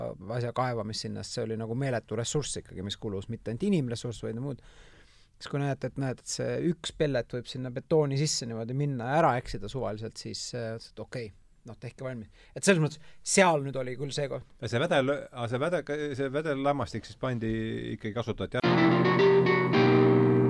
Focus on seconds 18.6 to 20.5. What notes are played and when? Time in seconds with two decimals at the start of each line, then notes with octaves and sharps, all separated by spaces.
18.64 C3 F3 A#3 D4 F4
18.77 E4
18.91 F4
19.05 F#4
19.19 G4
19.46 F#4
19.73 B2 F#3 A#3 D#4 G4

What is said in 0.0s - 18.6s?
asja kaevamist sinna, sest see oli nagu meeletu ressurss ikkagi, mis kulus, mitte ainult inimressurss, vaid muud. siis kui näete, et näed, et see üks pellet võib sinna betooni sisse niimoodi minna ja ära eksida suvaliselt, siis okei. okay noh, tehke valmis. et selles mõttes, seal nüüd oli küll see koht. see vedel, see vedel, see vedellämmastik siis pandi, ikkagi kasutati